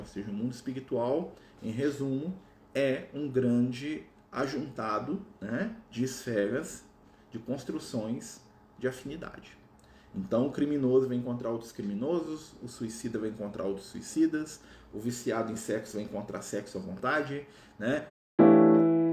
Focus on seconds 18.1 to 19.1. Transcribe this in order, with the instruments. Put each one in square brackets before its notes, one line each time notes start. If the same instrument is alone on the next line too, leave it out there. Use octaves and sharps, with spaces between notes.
[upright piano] E3 E4 [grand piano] A3 D4 G4 C#5 F5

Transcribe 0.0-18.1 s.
Ou seja, o mundo espiritual, em resumo, é um grande ajuntado né, de esferas, de construções de afinidade. Então o criminoso vai encontrar outros criminosos, o suicida vai encontrar outros suicidas, o viciado em sexo vai encontrar sexo à vontade, né?